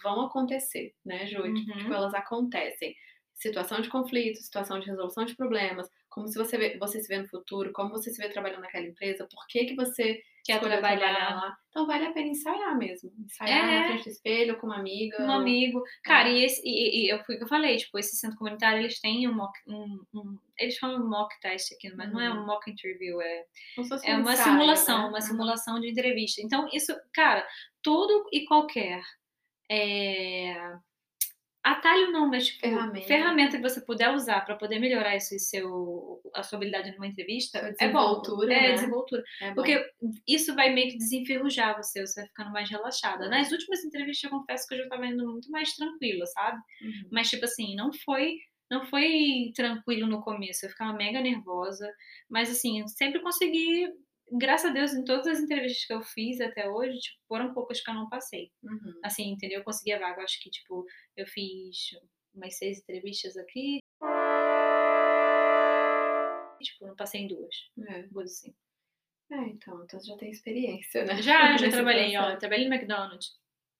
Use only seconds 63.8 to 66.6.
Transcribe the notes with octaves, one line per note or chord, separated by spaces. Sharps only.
D4 E4 F4 A4 D#5 E5